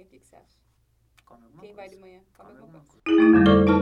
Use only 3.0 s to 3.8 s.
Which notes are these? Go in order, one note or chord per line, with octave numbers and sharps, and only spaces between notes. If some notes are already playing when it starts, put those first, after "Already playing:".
E4 G#4
A3 D#4 E4
F2 D3 G3 A#3
A4 C5 D5 C#6 D6 F6
D#4 B4 A5 F6